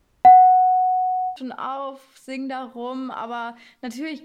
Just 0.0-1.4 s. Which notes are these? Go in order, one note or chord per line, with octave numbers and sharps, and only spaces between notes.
F#5